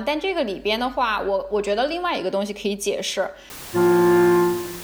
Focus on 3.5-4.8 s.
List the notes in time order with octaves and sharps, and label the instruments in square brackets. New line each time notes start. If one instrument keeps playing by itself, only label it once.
[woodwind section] A2 F3 A#3 F4